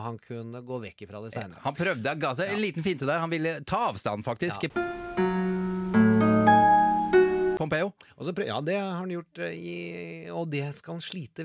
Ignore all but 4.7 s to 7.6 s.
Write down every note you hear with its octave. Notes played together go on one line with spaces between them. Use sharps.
F4
F#3
A2
D#4
G#5
F#4